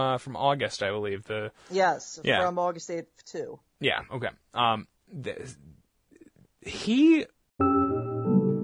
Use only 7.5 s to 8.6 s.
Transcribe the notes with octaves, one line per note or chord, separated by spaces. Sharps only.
F#2 C#4 G4 E6
A#2 D#4
C#3 F#3 G3 A#3 B3 A4